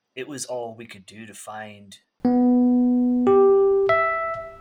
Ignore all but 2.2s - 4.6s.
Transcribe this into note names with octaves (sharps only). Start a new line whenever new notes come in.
B3
G4
E5